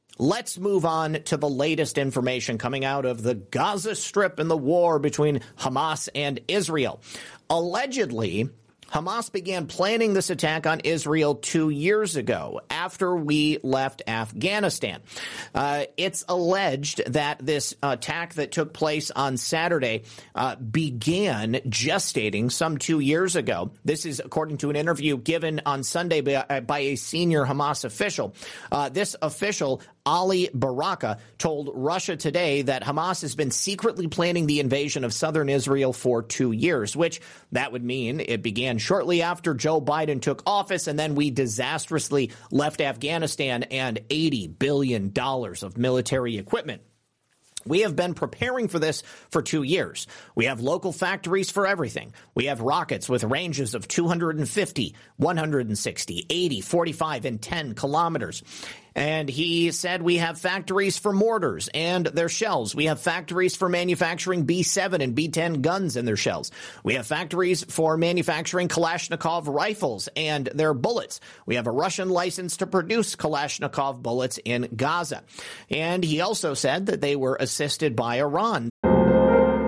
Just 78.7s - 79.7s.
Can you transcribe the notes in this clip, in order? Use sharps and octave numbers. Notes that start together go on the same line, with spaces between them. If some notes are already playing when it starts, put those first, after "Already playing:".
C#2 C3 F#3 A3 C5
C5
A#4
C5